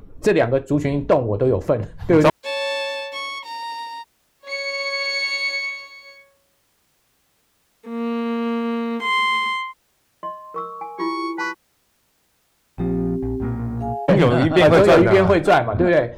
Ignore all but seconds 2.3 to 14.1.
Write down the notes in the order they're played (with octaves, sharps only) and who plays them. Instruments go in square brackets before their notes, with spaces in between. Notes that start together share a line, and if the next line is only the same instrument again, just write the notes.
[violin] C#5 A5
C#6
A#5
[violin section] C#5 C#7
[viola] A#3
C6
[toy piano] D#5 C6
A#4 C#6 E6
G#5
[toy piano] E4 F4 G4 [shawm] C#6
[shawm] B4 [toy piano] A5 C#6
[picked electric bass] A#1 F3 [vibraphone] C4 G4
[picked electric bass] A#1
B1 A#2 A#3
[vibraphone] G#4 F5 G#5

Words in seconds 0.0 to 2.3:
这两个族群动我都有份， 对不对？